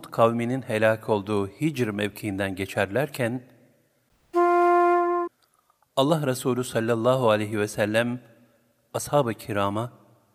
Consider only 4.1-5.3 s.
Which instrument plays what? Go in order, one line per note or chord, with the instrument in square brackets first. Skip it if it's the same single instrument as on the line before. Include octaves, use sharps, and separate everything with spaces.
[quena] F4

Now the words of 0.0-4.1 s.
kavminin helak olduğu Hicr mevkiinden geçerlerken,